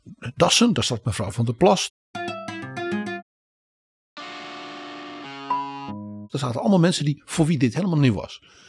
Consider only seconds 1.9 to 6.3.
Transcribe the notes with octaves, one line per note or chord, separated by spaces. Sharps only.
F4
E5
E4
C3
F4
G#3
F4
D4 F4 F#4
C#3
B5
G#2